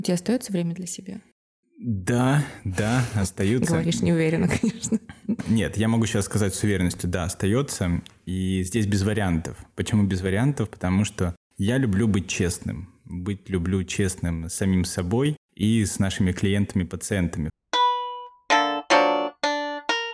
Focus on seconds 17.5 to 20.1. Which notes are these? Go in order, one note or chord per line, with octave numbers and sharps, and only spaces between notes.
B4
D3 A#3 A4
F3 F#3 A#3 D4
D4
A#4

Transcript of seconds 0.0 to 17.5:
тебя остается время для себя? Да, да, остаются. Говоришь неуверенно, конечно. Нет, я могу сейчас сказать с уверенностью, да, остается. И здесь без вариантов. Почему без вариантов? Потому что я люблю быть честным. Быть люблю честным с самим собой и с нашими клиентами, пациентами